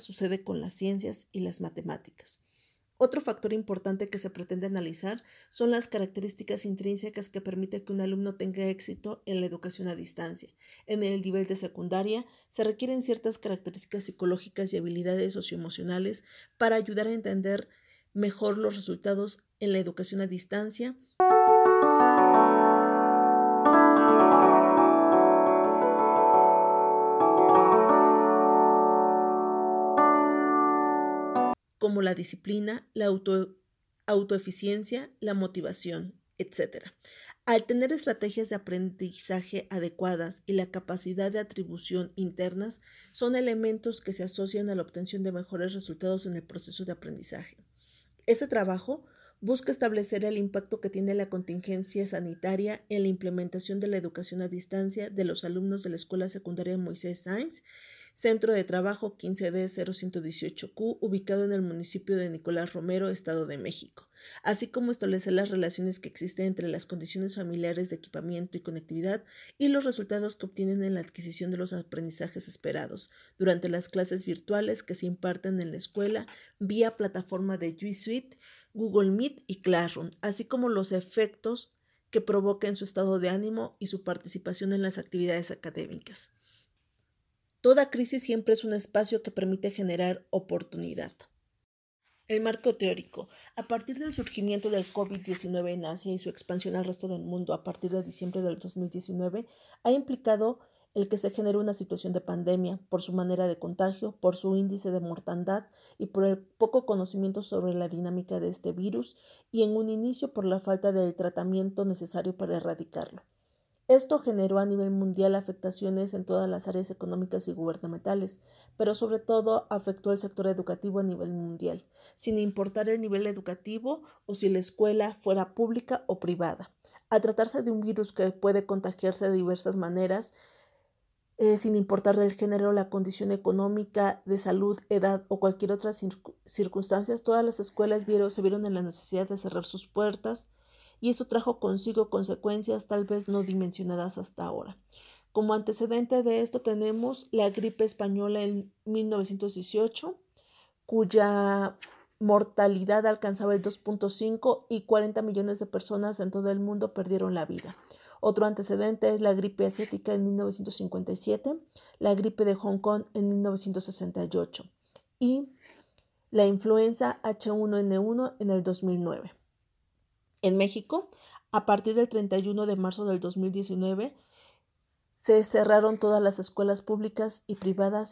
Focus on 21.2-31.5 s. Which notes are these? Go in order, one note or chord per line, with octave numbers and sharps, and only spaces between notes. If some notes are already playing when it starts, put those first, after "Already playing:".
Already playing: F#4
A4
A4
F#4
D4
B3
F#3
A3
D4
E4
A3
A3
F#3
E3
F#3
E3
F#3
F#3
A3
B4
A4
A3
F#3
E3
F#3
E3
F#3
A3
D4
D4
B3